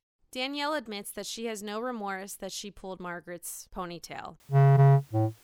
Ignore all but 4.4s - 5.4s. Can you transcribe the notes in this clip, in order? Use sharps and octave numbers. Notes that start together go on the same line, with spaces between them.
C#3
C#3
A2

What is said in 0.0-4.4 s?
Danielle admits that she has no remorse that she pulled Margaret's ponytail.